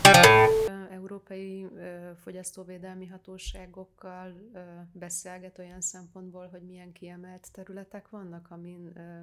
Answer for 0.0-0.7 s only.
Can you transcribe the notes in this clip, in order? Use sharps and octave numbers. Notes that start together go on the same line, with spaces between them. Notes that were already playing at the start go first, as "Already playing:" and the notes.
G3
F3
A2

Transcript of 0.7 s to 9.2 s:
európai fogyasztóvédelmi hatóságokkal beszélget olyan szempontból, hogy milyen kiemelt területek vannak, amin